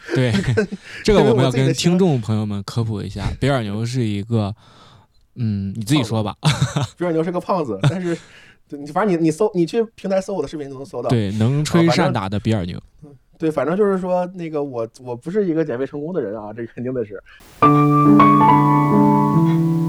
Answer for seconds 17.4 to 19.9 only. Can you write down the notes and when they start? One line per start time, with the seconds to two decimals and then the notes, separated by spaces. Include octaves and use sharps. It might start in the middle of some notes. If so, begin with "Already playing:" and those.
17.62 D3 D6
18.05 G#3 D4
18.20 C#6
18.40 A5
18.48 D3 B5
18.91 G#3 D4
19.34 E3